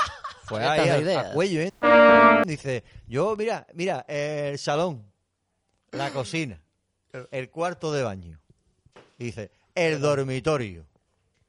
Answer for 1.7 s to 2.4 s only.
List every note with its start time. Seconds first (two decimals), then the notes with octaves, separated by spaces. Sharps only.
1.83 A#3 D4
2.09 A3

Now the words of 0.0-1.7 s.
Fue Estas ahí de a, ideas. a cuello, ¿eh?